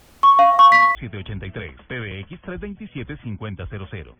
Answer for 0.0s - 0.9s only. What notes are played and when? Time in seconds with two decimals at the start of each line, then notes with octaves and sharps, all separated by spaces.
0.23 C#6
0.39 F5
0.59 C#6
0.72 B6